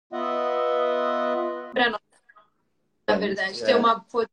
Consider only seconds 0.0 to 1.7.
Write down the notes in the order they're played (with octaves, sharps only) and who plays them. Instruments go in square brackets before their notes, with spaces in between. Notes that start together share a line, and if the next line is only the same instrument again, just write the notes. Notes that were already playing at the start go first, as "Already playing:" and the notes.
[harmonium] B3 F4 D#5 E5 F#5